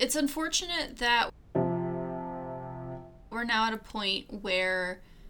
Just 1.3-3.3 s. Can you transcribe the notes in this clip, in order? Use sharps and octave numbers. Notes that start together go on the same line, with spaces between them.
C3 F3 E5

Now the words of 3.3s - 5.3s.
we're now at a point where